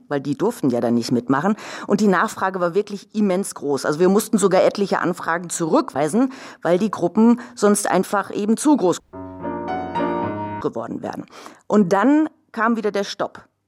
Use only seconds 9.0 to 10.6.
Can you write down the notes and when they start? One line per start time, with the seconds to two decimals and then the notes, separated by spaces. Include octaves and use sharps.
9.13 F#2
9.40 F3 A#3 D4
9.68 F#2 F#5
9.95 F3 A#3 D4 A#5
10.22 G#2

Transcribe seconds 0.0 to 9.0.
weil die durften ja dann nicht mitmachen. Und die Nachfrage war wirklich immens groß. Also wir mussten sogar etliche Anfragen zurückweisen, weil die Gruppen sonst einfach eben zu groß